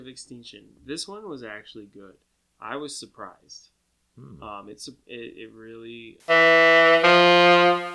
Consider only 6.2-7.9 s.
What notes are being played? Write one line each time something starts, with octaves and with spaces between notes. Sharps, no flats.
E3
F3